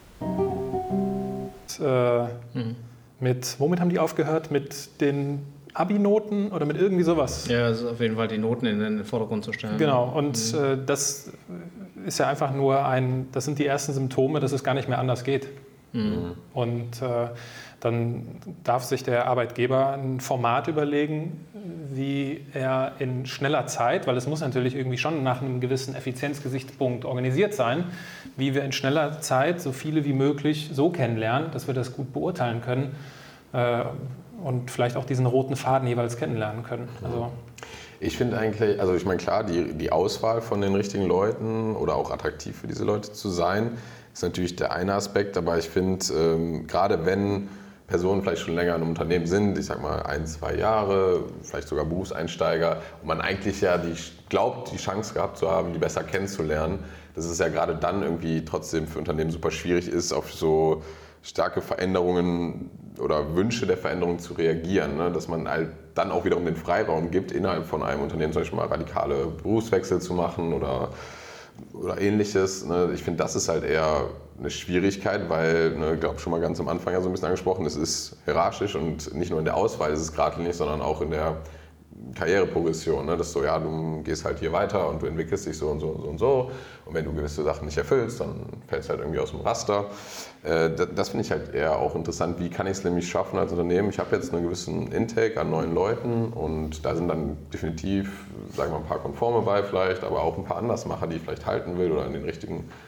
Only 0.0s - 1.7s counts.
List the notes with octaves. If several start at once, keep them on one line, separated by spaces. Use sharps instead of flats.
C3 F#3 D#4
G4
F#4
G4
F#4
C3 G3